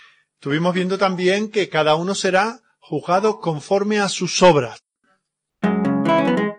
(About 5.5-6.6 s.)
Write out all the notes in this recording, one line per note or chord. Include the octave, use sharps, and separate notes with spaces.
F#2 G#3
C#3
E3 E4
C#4
F#2 B3
G#3